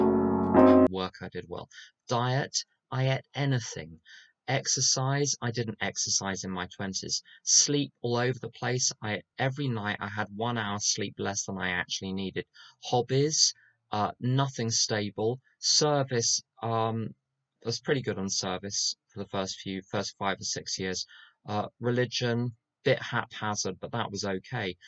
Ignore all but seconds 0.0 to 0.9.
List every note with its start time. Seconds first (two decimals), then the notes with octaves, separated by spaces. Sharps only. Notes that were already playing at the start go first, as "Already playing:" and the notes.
Already playing: F#1 F#2 F#3 A3
0.54 F#2 F#3 C4 D#4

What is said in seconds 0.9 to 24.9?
Work, I did well. Diet, I ate anything. Exercise, I didn't exercise in my 20s. Sleep all over the place. I every night I had one hour sleep less than I actually needed. Hobbies, uh, nothing stable. Service, um, was pretty good on service for the first few, first five or six years. Uh, religion, bit haphazard, but that was okay.